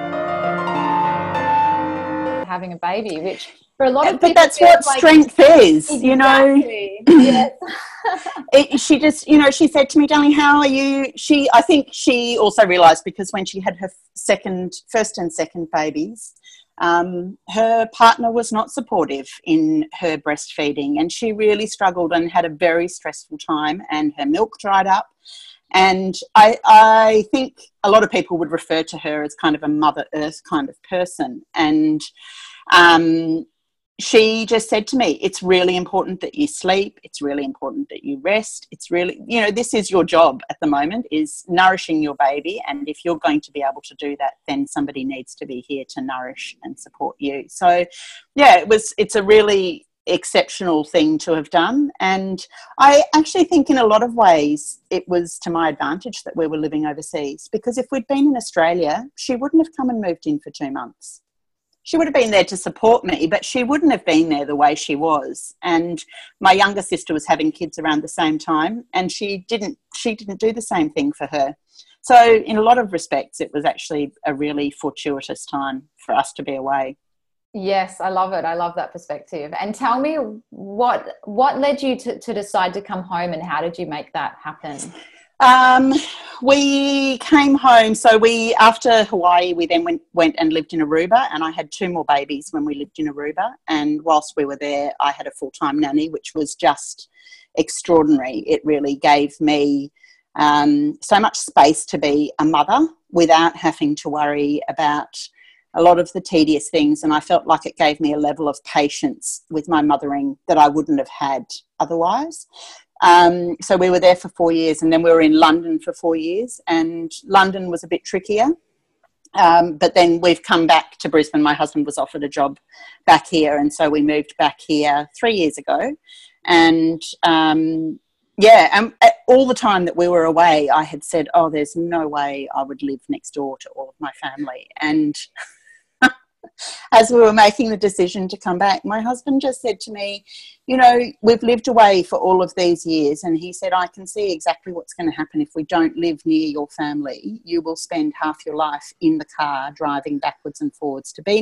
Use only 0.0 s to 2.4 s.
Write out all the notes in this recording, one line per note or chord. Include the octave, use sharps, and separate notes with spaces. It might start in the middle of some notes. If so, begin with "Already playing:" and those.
Already playing: G1 D3 F3 D5 F5
G1 D#5
F5
F3 F5
C6
A#5
D3 A5
A#5
G1
C4 A5
D#3
D#3
C4